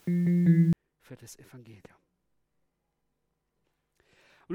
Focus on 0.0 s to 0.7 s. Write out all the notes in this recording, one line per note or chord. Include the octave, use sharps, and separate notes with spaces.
F3
F3
E3